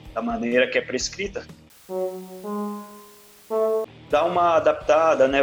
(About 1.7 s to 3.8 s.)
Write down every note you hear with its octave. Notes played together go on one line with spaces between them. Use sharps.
F#3
G#3
A3